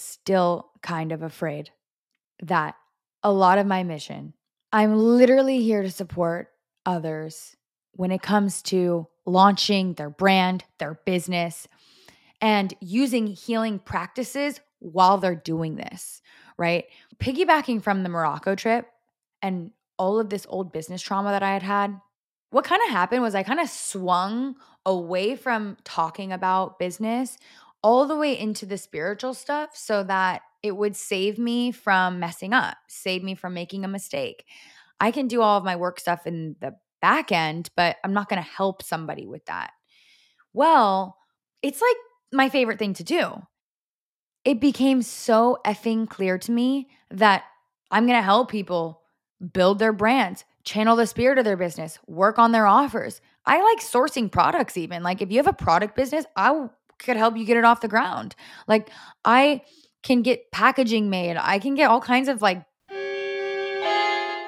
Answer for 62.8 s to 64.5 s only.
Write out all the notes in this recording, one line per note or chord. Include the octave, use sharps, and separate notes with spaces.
G4 C#5
F4 G#4 E5 G#5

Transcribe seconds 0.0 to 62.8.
still kind of afraid that a lot of my mission, I'm literally here to support others when it comes to launching their brand, their business, and using healing practices while they're doing this, right? Piggybacking from the Morocco trip and all of this old business trauma that I had had, what kind of happened was I kind of swung away from talking about business all the way into the spiritual stuff so that it would save me from messing up, save me from making a mistake. I can do all of my work stuff in the back end, but I'm not going to help somebody with that. Well, it's like my favorite thing to do. It became so effing clear to me that I'm going to help people build their brands, channel the spirit of their business, work on their offers. I like sourcing products, even. Like, if you have a product business, I could help you get it off the ground. Like I can get packaging made. I can get all kinds of like